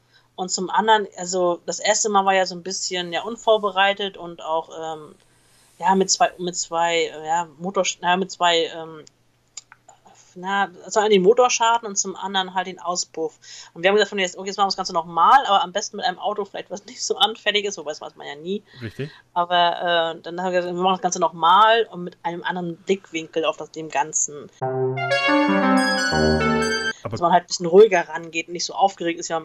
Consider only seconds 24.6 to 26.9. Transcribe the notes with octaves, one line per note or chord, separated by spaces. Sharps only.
C3
F5
C#5
D4
G3
C4
G#6
F#6
D#2
A4
G6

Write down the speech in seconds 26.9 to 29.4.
Aber- dass man halt ein bisschen ruhiger rangeht und nicht so aufgeregt ist wie beim